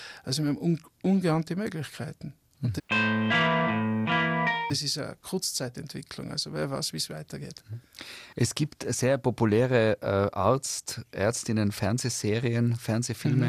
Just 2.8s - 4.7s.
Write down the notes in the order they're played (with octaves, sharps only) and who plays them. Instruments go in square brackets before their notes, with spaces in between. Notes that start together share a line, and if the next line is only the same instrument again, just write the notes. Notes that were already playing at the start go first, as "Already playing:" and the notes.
[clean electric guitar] A2 C5
E3 A#3 E4
A2
E3 A#3 E4
A#4